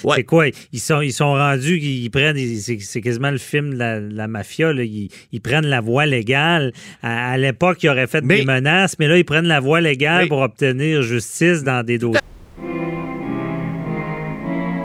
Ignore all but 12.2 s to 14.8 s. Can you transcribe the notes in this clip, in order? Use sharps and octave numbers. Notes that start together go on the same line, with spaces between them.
E3 G3 C4 F4
C3 E3 G#3 C#4
D#3 G#3 C4 F4
F3 A#3 C#4 E4